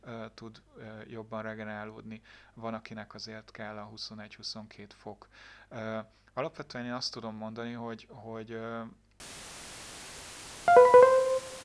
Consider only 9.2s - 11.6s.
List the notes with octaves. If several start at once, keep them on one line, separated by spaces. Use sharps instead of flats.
F5
B4
B5
B4
C5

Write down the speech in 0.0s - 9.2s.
tud jobban regenerálódni, van, akinek azért kell a 21-22 fok. Alapvetően én azt tudom mondani, hogy, hogy uh,